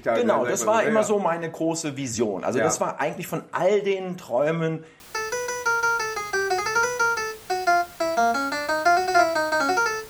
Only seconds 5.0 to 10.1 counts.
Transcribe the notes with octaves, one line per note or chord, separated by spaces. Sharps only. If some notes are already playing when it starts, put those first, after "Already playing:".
A4
B4
B4
A#4
A#4
A4
G#4
G4
F#4
G#4
A4
A#4
B4
A#4
A4
F#4
F4
E4
A#3
C#4
D4
D#4
F4
F#4
F#4
F4
E4
D#4
D#4
C#4
F#4
A#4
A4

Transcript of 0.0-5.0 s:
da. Genau, da- das da- war ja, immer ja. so meine große Vision. Also Ja. das war eigentlich von all den Träumen,